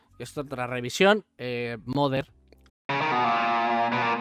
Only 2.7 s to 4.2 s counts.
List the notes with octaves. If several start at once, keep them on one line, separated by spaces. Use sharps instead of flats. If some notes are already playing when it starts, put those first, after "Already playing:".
C#3
D#3
B2
A#2
B2
A#2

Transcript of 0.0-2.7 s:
Es otra revisión. Eh, Mother